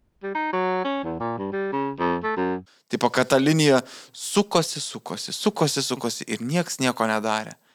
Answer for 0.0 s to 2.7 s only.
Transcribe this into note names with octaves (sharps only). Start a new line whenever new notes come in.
G3
D#4
F#3
C#4
E2
A#2
G2
G3
C#3
F2
A3
F#2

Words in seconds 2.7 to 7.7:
Tipo, kad ta linija sukosi, sukosi, sukosi, sukosi ir nieks nieko nedarė.